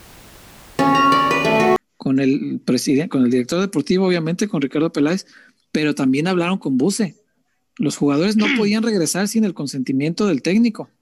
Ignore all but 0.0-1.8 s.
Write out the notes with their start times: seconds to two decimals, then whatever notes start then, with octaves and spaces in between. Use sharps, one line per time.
0.79 C#4
0.95 A#5
1.12 D5
1.31 B4
1.45 A3
1.60 F#4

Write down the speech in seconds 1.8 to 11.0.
con el presidente, con el director deportivo, obviamente, con Ricardo Peláez, pero también hablaron con Buse. Los jugadores no podían regresar sin el consentimiento del técnico.